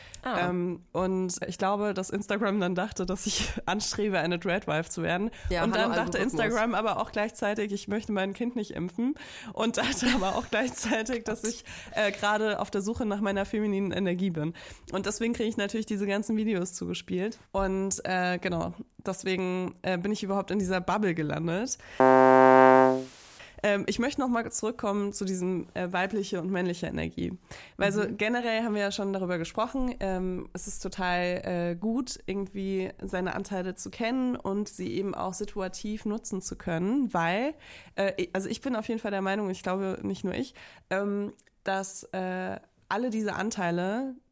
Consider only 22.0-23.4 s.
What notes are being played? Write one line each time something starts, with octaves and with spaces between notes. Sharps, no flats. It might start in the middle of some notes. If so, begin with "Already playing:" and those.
Already playing: C3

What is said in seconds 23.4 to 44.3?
Ähm, ich möchte noch mal zurückkommen zu diesem äh, weibliche und männliche Energie. Weil mhm. so generell haben wir ja schon darüber gesprochen. Ähm, es ist total äh, gut, irgendwie seine Anteile zu kennen und sie eben auch situativ nutzen zu können, weil, äh, also ich bin auf jeden Fall der Meinung, ich glaube nicht nur ich, ähm, dass äh, alle diese Anteile